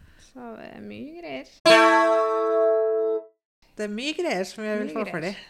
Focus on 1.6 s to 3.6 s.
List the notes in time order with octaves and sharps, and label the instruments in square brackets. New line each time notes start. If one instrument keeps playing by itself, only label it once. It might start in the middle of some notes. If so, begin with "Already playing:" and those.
[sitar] A3 E4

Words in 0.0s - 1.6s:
Så det er mye greier.